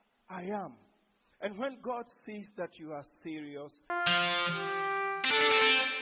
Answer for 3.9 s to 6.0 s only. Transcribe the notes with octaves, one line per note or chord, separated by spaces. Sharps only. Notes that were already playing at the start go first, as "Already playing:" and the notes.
Already playing: F4
F3
G4
C4
D4 A4
D4
C4
C4